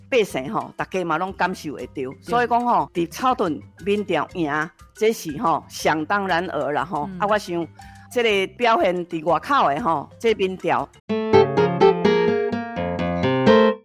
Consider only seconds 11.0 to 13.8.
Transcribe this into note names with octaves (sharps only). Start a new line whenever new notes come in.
A3
C#3 G4 A4
F3 G#4 A#4
F3 G4 A4
A#3 G#4 A#4
A#3
A#3
F2
F2
C3
A3 A#4 C5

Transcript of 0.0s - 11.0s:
百姓吼，大家嘛拢感受会到，所以讲吼，伫草屯民调赢，这是吼想当然尔啦吼。啊，我想这个表现伫外口的吼，这民调。